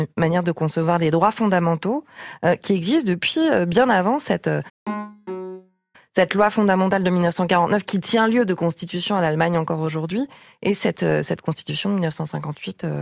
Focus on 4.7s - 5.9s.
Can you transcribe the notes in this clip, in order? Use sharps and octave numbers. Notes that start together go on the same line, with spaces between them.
G#3
F#3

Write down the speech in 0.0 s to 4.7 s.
manière de concevoir les droits fondamentaux euh, qui existent depuis euh, bien avant cette,